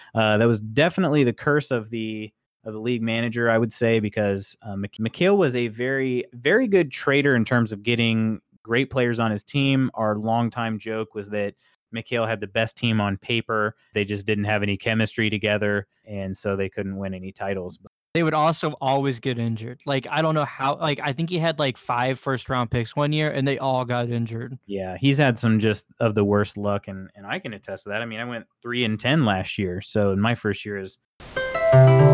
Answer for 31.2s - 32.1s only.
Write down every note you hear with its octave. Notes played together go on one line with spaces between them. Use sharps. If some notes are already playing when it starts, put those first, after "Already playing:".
C5
E5
C3
E4
D3